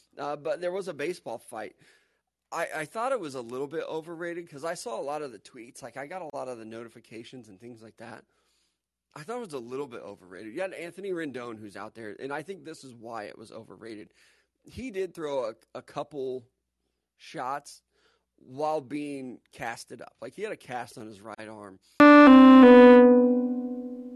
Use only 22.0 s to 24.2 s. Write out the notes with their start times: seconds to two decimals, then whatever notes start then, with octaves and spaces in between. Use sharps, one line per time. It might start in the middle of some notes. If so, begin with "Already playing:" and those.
Already playing: D4
22.27 C4
22.63 B3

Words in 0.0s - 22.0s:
Uh, but there was a baseball fight. I, I thought it was a little bit overrated because I saw a lot of the tweets. Like I got a lot of the notifications and things like that. I thought it was a little bit overrated. You had Anthony Rendon who's out there, and I think this is why it was overrated. He did throw a, a couple shots while being casted up. Like he had a cast on his right arm,